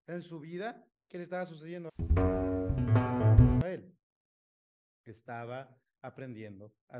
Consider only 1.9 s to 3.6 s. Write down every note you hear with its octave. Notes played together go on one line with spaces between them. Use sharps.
E2
E2
F#2
C3
B2
A2
B2
A2
B2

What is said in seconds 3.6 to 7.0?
a él? Estaba aprendiendo a